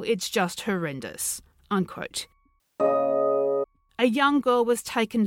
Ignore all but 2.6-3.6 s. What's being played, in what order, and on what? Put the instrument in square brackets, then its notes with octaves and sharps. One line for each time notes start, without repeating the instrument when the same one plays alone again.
[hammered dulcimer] C#3 D#5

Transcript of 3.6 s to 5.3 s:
A young girl was taken